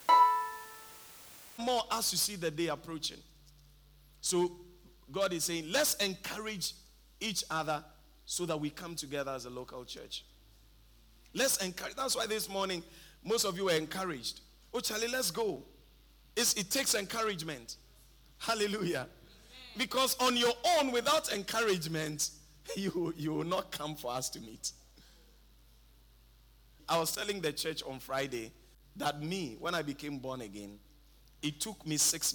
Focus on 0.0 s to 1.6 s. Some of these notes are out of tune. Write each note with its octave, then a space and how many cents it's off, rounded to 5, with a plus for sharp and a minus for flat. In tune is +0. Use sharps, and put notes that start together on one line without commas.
A4 +0 B5 +0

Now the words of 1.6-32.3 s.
more as you see the day approaching. So God is saying, let's encourage each other so that we come together as a local church. Let's encourage. That's why this morning most of you were encouraged. Oh, Charlie, let's go. It's, it takes encouragement. Hallelujah. Because on your own, without encouragement, you, you will not come for us to meet. I was telling the church on Friday that me, when I became born again, it took me six